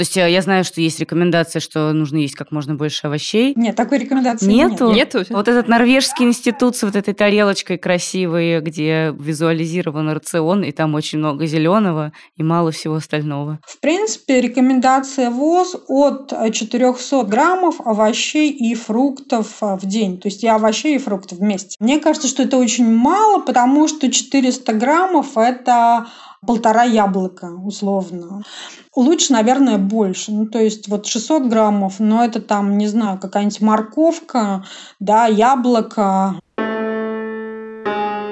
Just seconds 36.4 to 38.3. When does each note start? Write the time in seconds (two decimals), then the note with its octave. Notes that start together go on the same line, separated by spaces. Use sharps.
36.58 A3
37.86 G#3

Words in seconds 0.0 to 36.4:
то есть э, я знаю, что есть рекомендация, что нужно есть как можно больше овощей. Нет, такой рекомендации Нету? нет. Нету? Вот этот норвежский институт с вот этой тарелочкой красивой, где визуализирован рацион, и там очень много зеленого и мало всего остального. В принципе, рекомендация ВОЗ от 400 граммов овощей и фруктов в день. То есть и овощей, и фруктов вместе. Мне кажется, что это очень мало, потому что 400 граммов– это полтора яблока условно. Лучше, наверное, больше. Ну, то есть вот 600 граммов, но это там, не знаю, какая-нибудь морковка, да, яблоко,